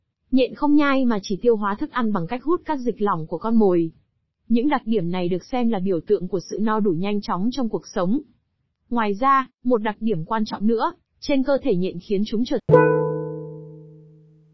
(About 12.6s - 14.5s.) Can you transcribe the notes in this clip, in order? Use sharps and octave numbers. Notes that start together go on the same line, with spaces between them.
D#3 A4 B4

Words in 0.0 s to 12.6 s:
Nhện không nhai mà chỉ tiêu hóa thức ăn bằng cách hút các dịch lỏng của con mồi. Những đặc điểm này được xem là biểu tượng của sự no đủ nhanh chóng trong cuộc sống. Ngoài ra, một đặc điểm quan trọng nữa, trên cơ thể nhện khiến chúng trở